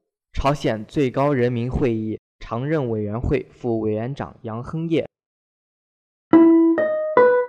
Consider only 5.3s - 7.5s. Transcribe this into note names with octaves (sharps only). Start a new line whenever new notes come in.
E4
D#5
B4